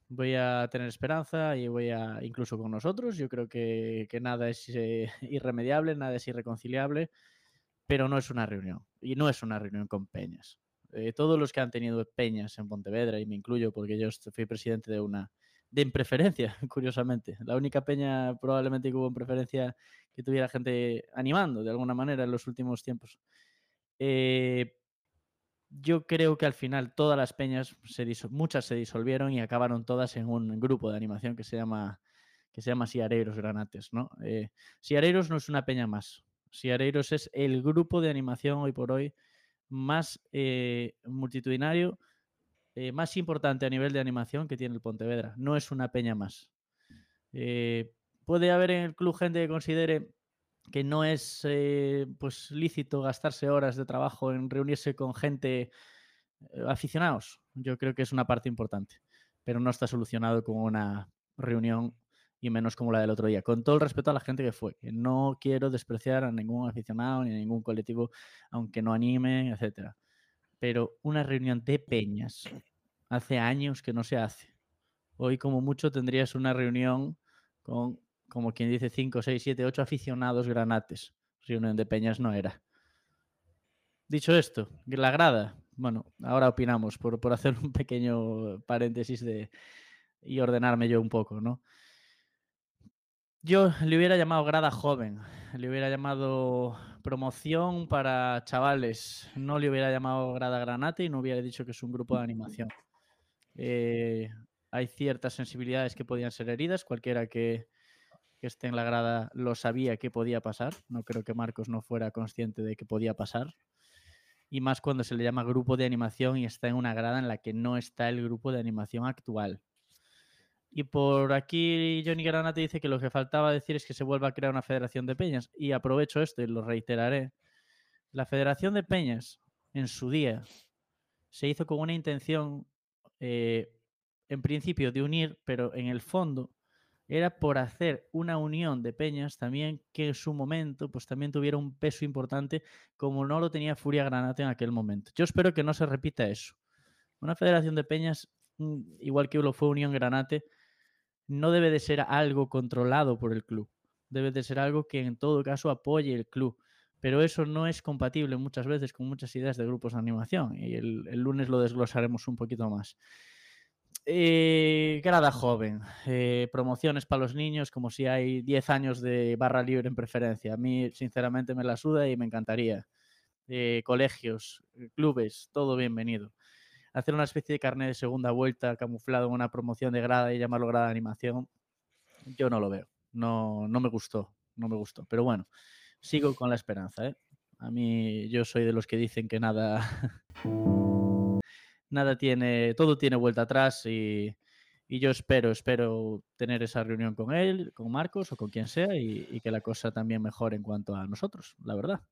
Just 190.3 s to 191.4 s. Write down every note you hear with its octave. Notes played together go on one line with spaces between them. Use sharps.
A2
G2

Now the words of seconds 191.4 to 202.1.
nada tiene, todo tiene vuelta atrás y y yo espero, espero tener esa reunión con él, con Marcos o con quien sea y, y, que la cosa también mejore en cuanto a nosotros, la verdad.